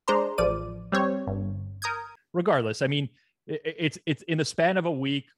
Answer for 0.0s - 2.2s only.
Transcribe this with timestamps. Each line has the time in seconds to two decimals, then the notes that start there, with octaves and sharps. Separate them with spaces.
0.08 G#3 D4 C5 A#5 C6
0.38 A1 F3 D5 D#7
0.92 G3 C4 C#5
1.27 G1
1.82 A#4 D#6 G6 G#6